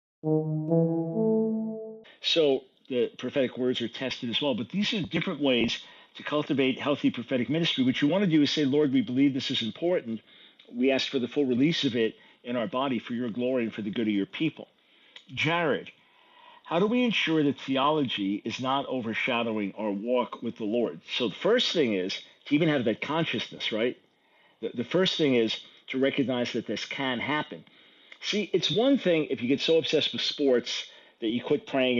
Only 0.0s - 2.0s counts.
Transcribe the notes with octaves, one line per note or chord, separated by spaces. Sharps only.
D#3
E3
A3